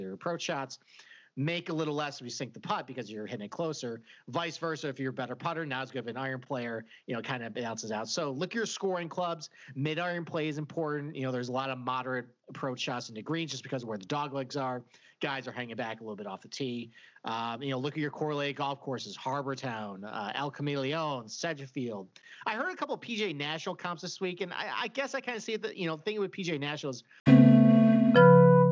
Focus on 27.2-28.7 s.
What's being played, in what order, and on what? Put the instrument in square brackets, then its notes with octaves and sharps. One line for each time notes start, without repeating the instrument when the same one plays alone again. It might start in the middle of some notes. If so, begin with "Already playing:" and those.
[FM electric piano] C#3 B3 C4 [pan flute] A3
[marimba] C#3 F3 F6 [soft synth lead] B4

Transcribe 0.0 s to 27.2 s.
your approach shots. make a little less if you sink the putt because you're hitting it closer. Vice versa, if you're a better putter, now it's good of an iron player, you know, kind of balances out. So look at your scoring clubs. Mid iron play is important. You know, there's a lot of moderate approach shots into greens just because of where the dog legs are. Guys are hanging back a little bit off the tee. Um, you know, look at your correlated golf courses: Harbour Town, uh, El Camaleon, Sedgefield. I heard a couple PGA National comps this week, and I, I guess I kind of see that. You know, thinking with PGA National is